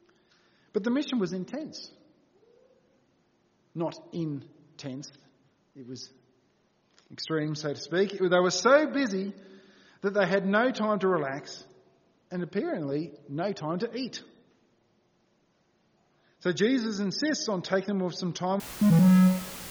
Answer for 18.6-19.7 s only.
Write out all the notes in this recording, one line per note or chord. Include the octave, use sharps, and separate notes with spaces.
G#3
E3
F#3